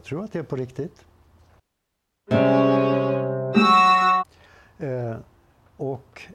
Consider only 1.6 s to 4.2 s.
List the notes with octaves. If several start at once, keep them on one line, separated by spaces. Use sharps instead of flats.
C3 G3 G#3 C#4
F#3 G#3 A3 F#4 G4 E6 A#6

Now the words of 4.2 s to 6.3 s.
Eh, och